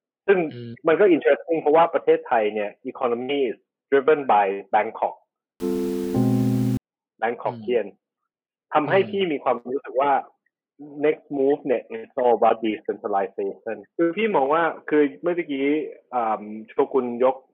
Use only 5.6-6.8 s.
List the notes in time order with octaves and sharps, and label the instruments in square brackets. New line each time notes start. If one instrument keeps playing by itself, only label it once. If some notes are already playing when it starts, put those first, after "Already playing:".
Already playing: [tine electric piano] G3 C4 F4 A4
B2 G#3 C4